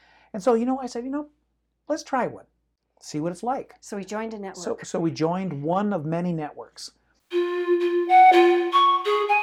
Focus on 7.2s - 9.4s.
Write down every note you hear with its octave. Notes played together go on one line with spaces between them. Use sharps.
F4
F4
F#5
F4
C#6
G#4
G#5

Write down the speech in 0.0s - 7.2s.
and so you know, I said, you know, let's try one, see what it's like. so we joined a network. So, so we joined one of many networks.